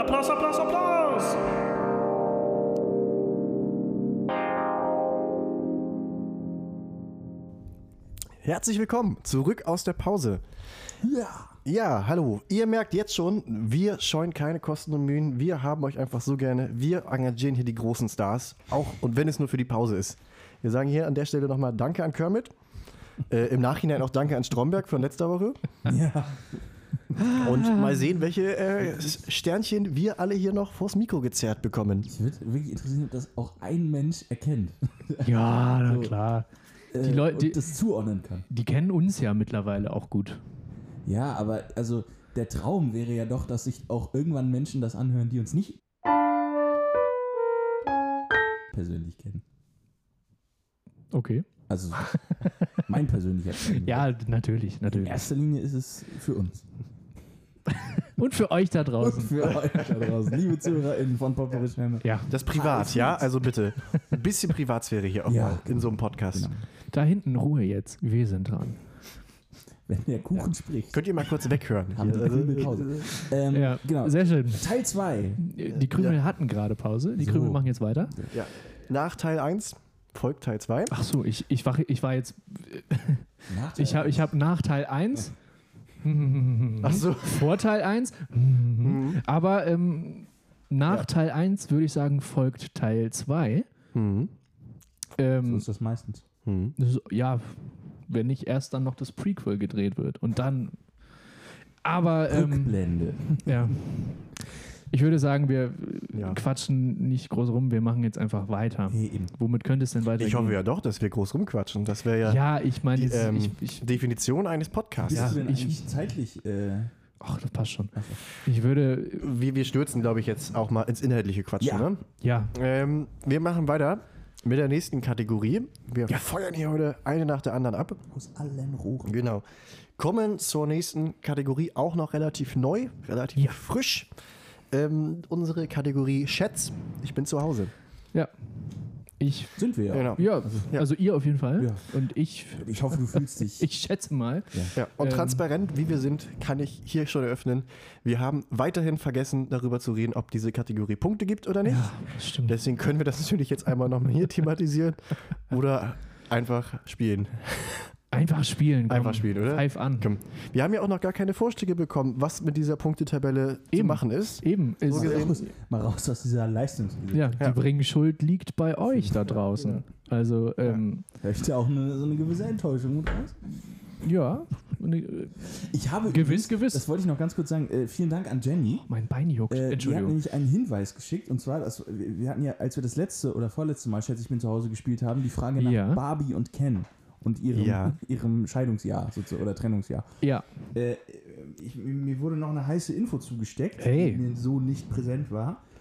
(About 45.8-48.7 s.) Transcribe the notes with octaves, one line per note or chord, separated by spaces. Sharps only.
D4 F5 A5 B5
D5
B4
A#4
C#4 G#5
A4 G6 A#6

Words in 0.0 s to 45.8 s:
Applaus, Applaus, Applaus! Herzlich willkommen zurück aus der Pause. Ja. Ja, hallo. Ihr merkt jetzt schon, wir scheuen keine Kosten und Mühen. Wir haben euch einfach so gerne. Wir engagieren hier die großen Stars. Auch und wenn es nur für die Pause ist. Wir sagen hier an der Stelle nochmal Danke an Kermit. Äh, Im Nachhinein auch Danke an Stromberg von letzter Woche. Ja. Und mal sehen, welche äh, Sternchen wir alle hier noch vors Mikro gezerrt bekommen. Ich würde wirklich interessieren, ob das auch ein Mensch erkennt. Ja, na So. klar. Äh, Die Leute- und die- das zuordnen kann. Die kennen uns ja mittlerweile auch gut. Ja, aber also der Traum wäre ja doch, dass sich auch irgendwann Menschen das anhören, die uns nicht